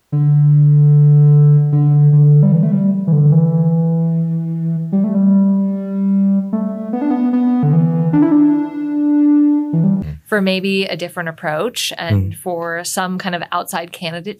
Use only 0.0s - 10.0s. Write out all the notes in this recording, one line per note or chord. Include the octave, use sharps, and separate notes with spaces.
D3
D3
D3
G3
E3
A3
G3
E3
D3
E3
G3
A3
G3
A3
B3
D4
B3
B3
D3
E3
D4
E4
D4
E3
G3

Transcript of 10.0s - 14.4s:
for maybe a different approach, and for some kind of outside candidate